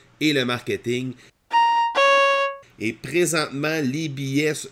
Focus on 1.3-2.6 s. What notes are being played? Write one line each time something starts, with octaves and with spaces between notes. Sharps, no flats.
A#5
C#5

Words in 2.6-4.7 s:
Et présentement, les billets